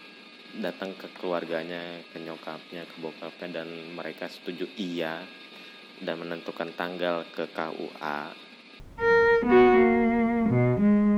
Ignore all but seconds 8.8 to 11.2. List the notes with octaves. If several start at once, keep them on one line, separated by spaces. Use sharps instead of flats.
A#4
B3 F#4
A#3
B2
G#3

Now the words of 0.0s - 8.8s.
datang ke keluarganya ke nyokapnya ke bokapnya dan mereka setuju iya dan menentukan tanggal ke KUA